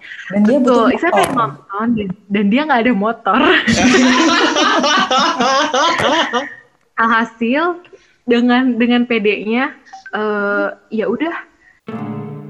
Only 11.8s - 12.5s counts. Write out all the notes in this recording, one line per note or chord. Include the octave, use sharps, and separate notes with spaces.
A#2 D3 G#3 A3